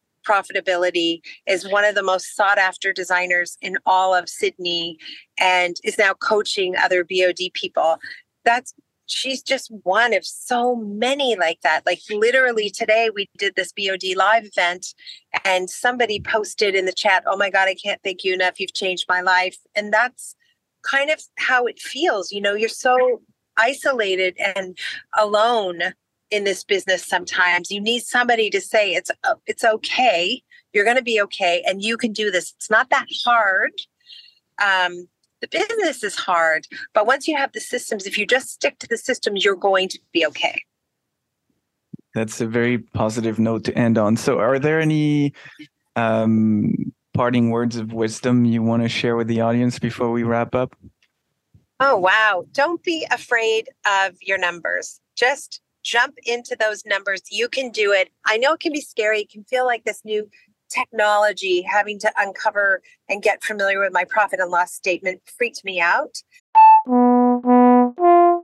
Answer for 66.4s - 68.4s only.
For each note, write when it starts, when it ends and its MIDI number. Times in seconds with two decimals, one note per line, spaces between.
66.56 66.76 81
66.89 67.35 59
67.46 67.86 59
68.00 68.35 65